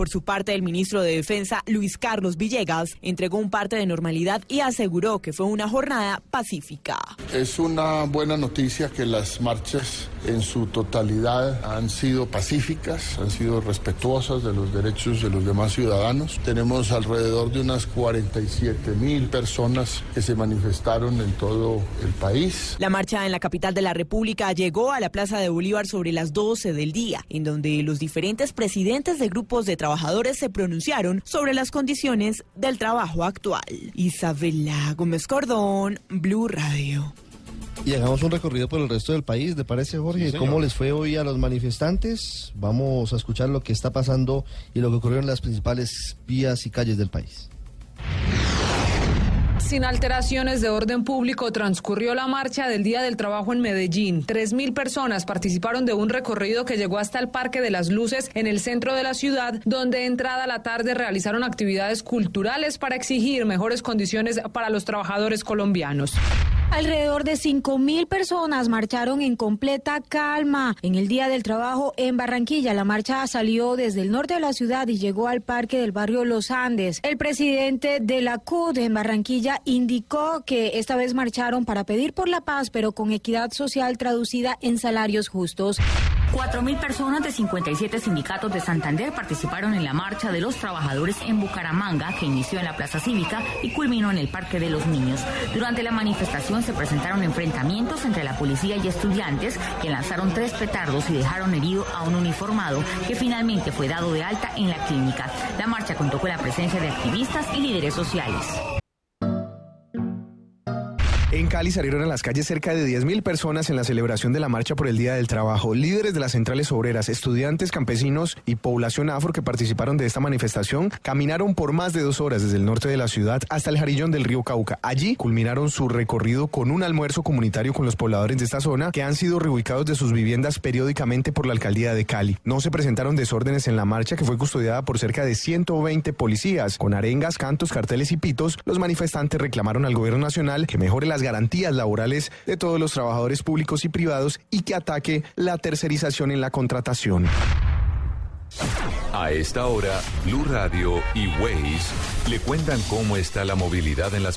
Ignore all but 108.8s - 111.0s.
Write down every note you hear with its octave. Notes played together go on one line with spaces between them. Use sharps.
G#2 D#3 F#3 A#3 D5 E5
A2 F#3 A#3
B2 G3 A#3 D#5 F5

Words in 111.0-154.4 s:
En Cali salieron a las calles cerca de 10.000 personas en la celebración de la marcha por el Día del Trabajo. Líderes de las centrales obreras, estudiantes, campesinos y población afro que participaron de esta manifestación caminaron por más de dos horas desde el norte de la ciudad hasta el jarillón del río Cauca. Allí culminaron su recorrido con un almuerzo comunitario con los pobladores de esta zona que han sido reubicados de sus viviendas periódicamente por la alcaldía de Cali. No se presentaron desórdenes en la marcha que fue custodiada por cerca de 120 policías. Con arengas, cantos, carteles y pitos, los manifestantes reclamaron al gobierno nacional que mejore las garantías laborales de todos los trabajadores públicos y privados y que ataque la tercerización en la contratación. A esta hora, Blue Radio y Waze le cuentan cómo está la movilidad en las